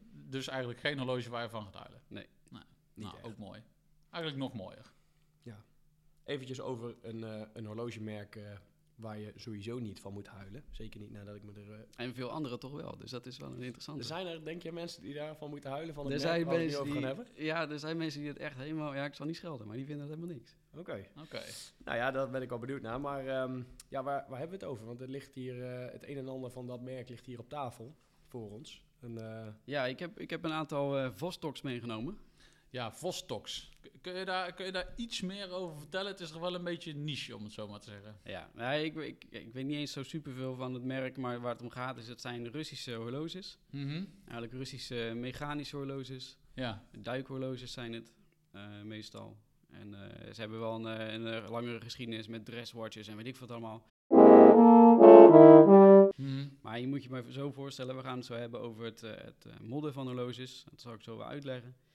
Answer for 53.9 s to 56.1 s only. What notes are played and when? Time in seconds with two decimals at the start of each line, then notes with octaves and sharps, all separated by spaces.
54.12 B2 G#3 A#3 C4 E4 G4
54.53 A#3 A4
54.98 F#3 G#3 A3 C#4 F4
55.28 D#3 E4
55.66 G3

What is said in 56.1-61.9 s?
Mhm. Maar je moet je maar zo voorstellen, we gaan het zo hebben over het, het modden van horloges. Dat zal ik zo wel uitleggen.